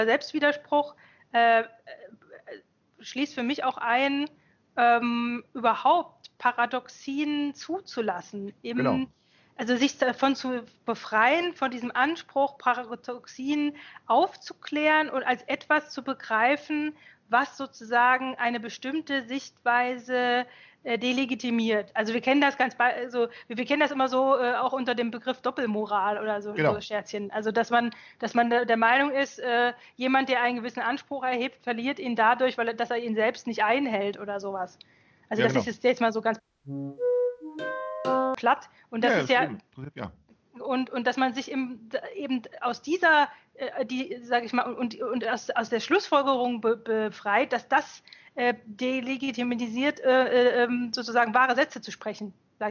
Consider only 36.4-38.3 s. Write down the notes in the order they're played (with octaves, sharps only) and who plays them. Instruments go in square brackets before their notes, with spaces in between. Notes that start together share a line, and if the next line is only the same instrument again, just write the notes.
[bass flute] C#3
B4
D#4
[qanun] C5 [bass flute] D#5
[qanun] C4